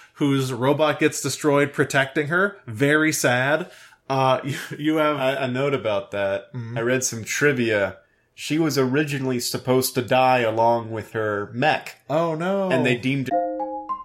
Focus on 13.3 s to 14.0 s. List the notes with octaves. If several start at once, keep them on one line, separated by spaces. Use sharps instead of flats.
D#4 C5 F5
G#5
C6